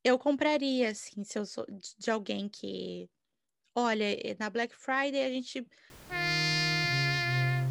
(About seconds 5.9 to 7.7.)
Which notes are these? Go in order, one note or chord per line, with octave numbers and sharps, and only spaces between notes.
D#3 F4
C#3
C3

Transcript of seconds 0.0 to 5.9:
Eu compraria, assim, se eu sou de alguém que. Olha, na Black Friday a gente